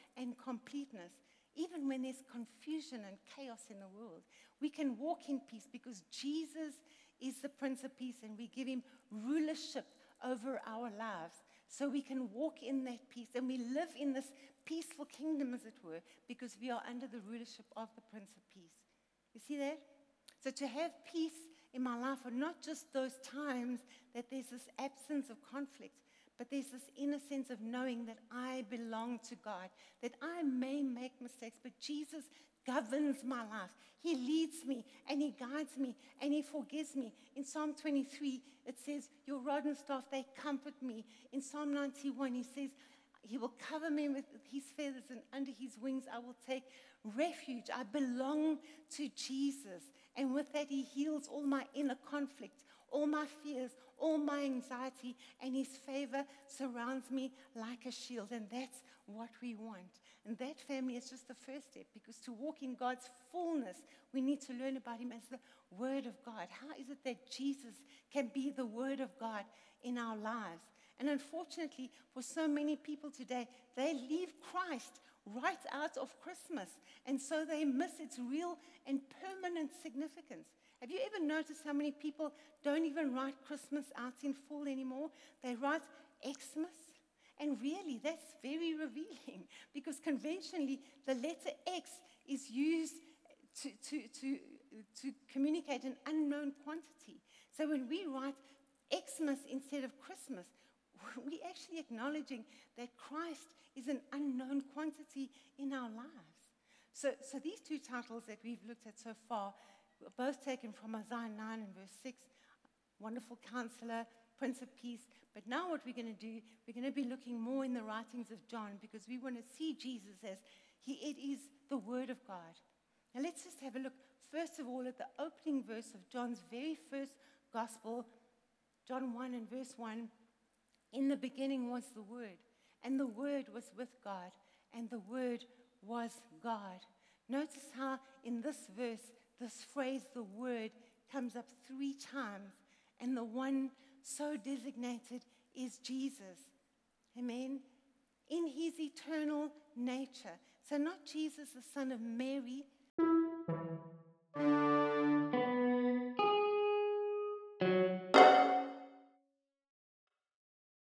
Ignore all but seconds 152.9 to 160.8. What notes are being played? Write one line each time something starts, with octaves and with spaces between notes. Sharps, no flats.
E4
E3
D3 D4 D5
B3
G#4
F#3
C#4 C5 F#5